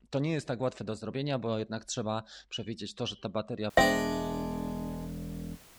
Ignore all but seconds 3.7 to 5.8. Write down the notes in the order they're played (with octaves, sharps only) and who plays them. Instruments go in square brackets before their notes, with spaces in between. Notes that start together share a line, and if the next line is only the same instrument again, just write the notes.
[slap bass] E1 B3 [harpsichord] G#3 D4 [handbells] C5 G5 [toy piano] E5